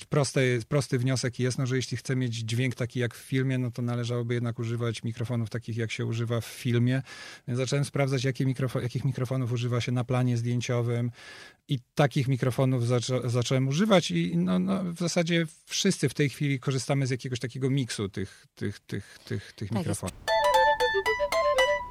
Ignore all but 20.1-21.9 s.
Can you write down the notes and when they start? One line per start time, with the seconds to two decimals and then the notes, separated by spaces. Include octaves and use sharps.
20.28 E5 A5
20.41 D5 B5
20.52 C5 A5
20.65 D5
20.80 B4 A5
20.94 G4
21.06 A4 B5
21.19 D5
21.32 E5 C6
21.43 D5
21.55 C5 B5
21.66 D5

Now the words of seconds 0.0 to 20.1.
prosty, prosty wniosek jest, no, że jeśli chcę mieć dźwięk taki jak w filmie, no to należałoby jednak używać mikrofonów takich, jak się używa w filmie, więc zacząłem sprawdzać, jakie mikrofo- jakich mikrofonów używa się na planie zdjęciowym i takich mikrofonów zaczą- zacząłem używać i no, no, w zasadzie wszyscy w tej chwili korzystamy z jakiegoś takiego miksu tych, tych, tych, tych, tych Tak, jest mikrofonów.